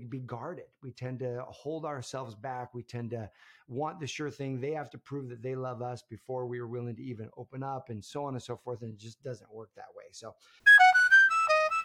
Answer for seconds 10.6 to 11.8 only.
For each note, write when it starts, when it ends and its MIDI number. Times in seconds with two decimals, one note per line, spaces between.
10.66 10.77 92
10.79 10.92 78
10.93 11.09 90
11.10 11.28 91
11.29 11.46 88
11.48 11.69 75
11.70 11.79 88